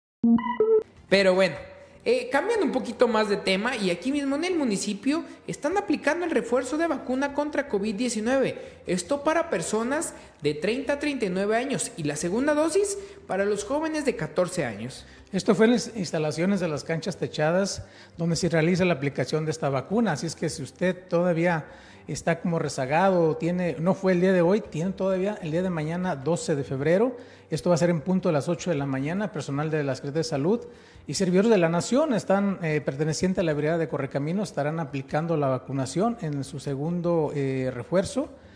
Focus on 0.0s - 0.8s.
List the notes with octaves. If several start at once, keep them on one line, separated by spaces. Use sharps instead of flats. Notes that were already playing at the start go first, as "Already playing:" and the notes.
A#3
B5
A4